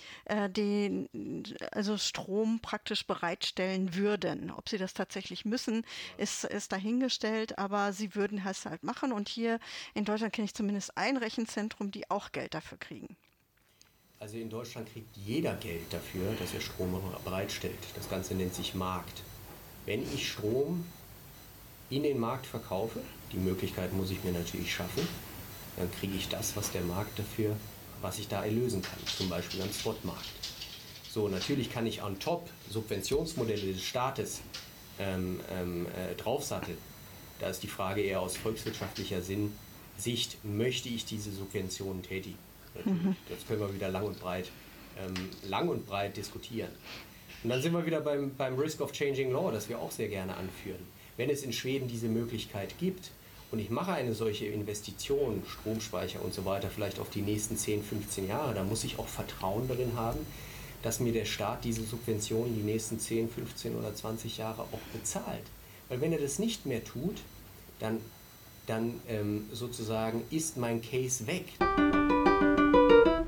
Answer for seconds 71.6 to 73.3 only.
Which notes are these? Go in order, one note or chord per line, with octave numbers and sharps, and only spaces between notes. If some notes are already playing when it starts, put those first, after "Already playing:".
G4
D4
D4
B4
G4
D4
D4
B4
A#4
E4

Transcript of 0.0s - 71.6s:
äh, den, also Strom praktisch bereitstellen würden. Ob sie das tatsächlich müssen, ist, ist dahingestellt, aber sie würden es halt machen. Und hier in Deutschland kenne ich zumindest ein Rechenzentrum, die auch Geld dafür kriegen. Also in Deutschland kriegt jeder Geld dafür, dass er Strom bereitstellt. Das Ganze nennt sich Markt. Wenn ich Strom in den Markt verkaufe, die Möglichkeit muss ich mir natürlich schaffen, dann kriege ich das, was der Markt dafür, was ich da erlösen kann, zum Beispiel am Spotmarkt. So, natürlich kann ich on top Subventionsmodelle des Staates ähm, ähm, äh, draufsatteln. Da ist die Frage eher aus volkswirtschaftlicher Sinn, Sicht, möchte ich diese Subventionen tätigen? Mhm. Das können wir wieder lang und breit, ähm, lang und breit diskutieren. Und dann sind wir wieder beim, beim Risk of Changing Law, das wir auch sehr gerne anführen. Wenn es in Schweden diese Möglichkeit gibt und ich mache eine solche Investition, Stromspeicher und so weiter, vielleicht auf die nächsten 10, 15 Jahre, dann muss ich auch Vertrauen darin haben, dass mir der Staat diese Subventionen die nächsten 10, 15 oder 20 Jahre auch bezahlt. Weil wenn er das nicht mehr tut, dann, dann ähm, sozusagen ist mein Case weg.